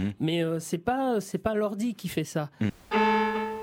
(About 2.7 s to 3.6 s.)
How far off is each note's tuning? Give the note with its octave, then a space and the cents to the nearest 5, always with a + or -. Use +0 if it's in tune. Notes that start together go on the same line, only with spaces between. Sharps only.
G#3 +40 A4 +0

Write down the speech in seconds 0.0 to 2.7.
Mais euh, c'est pas c'est pas l'ordi qui fait ça.